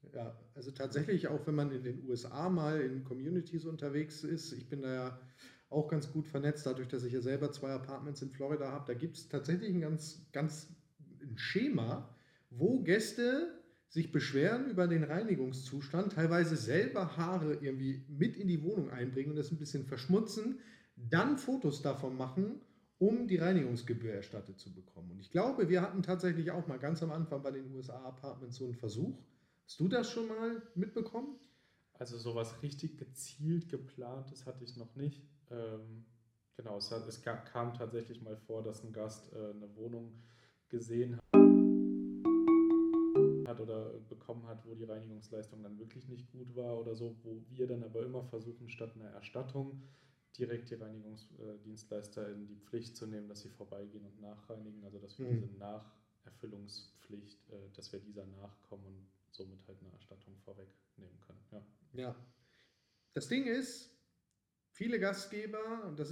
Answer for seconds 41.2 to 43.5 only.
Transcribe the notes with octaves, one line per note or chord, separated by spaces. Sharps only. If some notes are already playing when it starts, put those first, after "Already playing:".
G3 B3 D4 G4
E4
E4
E4
E4
D3 A3 C4 G4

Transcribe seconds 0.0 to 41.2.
Ja, also tatsächlich, auch wenn man in den USA mal in Communities unterwegs ist, ich bin da ja auch ganz gut vernetzt, dadurch, dass ich ja selber zwei Apartments in Florida habe, da gibt es tatsächlich ein ganz, ganz ein Schema, wo Gäste sich beschweren über den Reinigungszustand, teilweise selber Haare irgendwie mit in die Wohnung einbringen und das ein bisschen verschmutzen, dann Fotos davon machen um die Reinigungsgebühr erstattet zu bekommen. Und ich glaube, wir hatten tatsächlich auch mal ganz am Anfang bei den USA-Apartments so einen Versuch. Hast du das schon mal mitbekommen? Also sowas richtig gezielt geplantes hatte ich noch nicht. Ähm, genau, es, hat, es kam tatsächlich mal vor, dass ein Gast äh, eine Wohnung gesehen